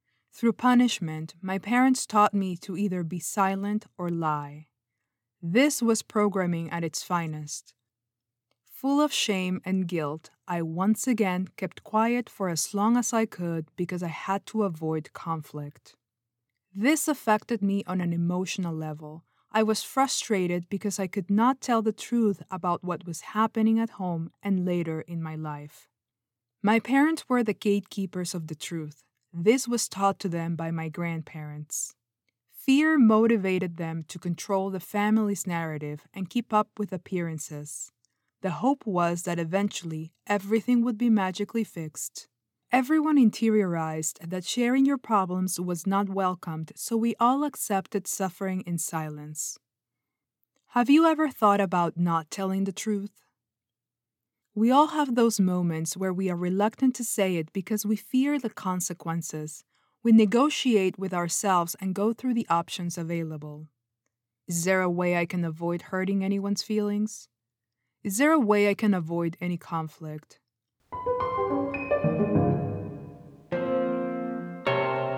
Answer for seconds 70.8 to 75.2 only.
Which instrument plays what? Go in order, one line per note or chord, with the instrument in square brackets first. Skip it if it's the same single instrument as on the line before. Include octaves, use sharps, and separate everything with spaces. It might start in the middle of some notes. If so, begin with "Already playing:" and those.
[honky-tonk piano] B5
B4
C6
G4
C#4
D#7
D5
D#3
G#3
C#2
[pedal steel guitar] F3 A#3 C4 [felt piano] C5
[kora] C3 [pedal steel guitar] A#4 A5 C6 [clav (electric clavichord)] C#5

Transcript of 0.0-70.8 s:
Through punishment, my parents taught me to either be silent or lie. This was programming at its finest. Full of shame and guilt, I once again kept quiet for as long as I could because I had to avoid conflict. This affected me on an emotional level. I was frustrated because I could not tell the truth about what was happening at home and later in my life. My parents were the gatekeepers of the truth. This was taught to them by my grandparents. Fear motivated them to control the family's narrative and keep up with appearances. The hope was that eventually everything would be magically fixed. Everyone interiorized that sharing your problems was not welcomed, so we all accepted suffering in silence. Have you ever thought about not telling the truth? We all have those moments where we are reluctant to say it because we fear the consequences. We negotiate with ourselves and go through the options available. Is there a way I can avoid hurting anyone's feelings? Is there a way I can avoid any conflict?